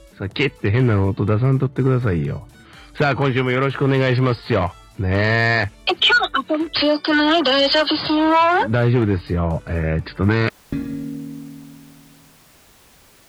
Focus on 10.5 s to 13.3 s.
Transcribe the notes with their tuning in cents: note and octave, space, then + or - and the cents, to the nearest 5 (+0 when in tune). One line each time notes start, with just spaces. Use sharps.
D#3 +0 A#3 +0 C#4 +0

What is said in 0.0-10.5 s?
さ、ケって変な音出さんとってくださいよ。さあ、今週もよろしくお願いしますよ。ねえ、今日当たり強くない？大丈夫ですよ。え。大丈夫ですよ。えー、ちょっとね。